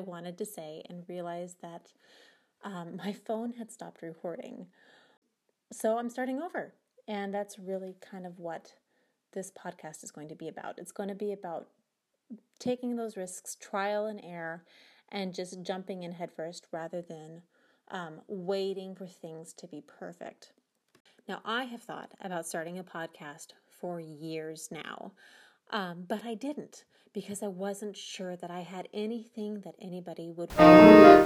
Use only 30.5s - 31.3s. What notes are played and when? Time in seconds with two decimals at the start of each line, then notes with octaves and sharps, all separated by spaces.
30.59 D#3 F3 D#4
30.72 F#3
30.79 A3
30.85 G#3
30.99 G3 F4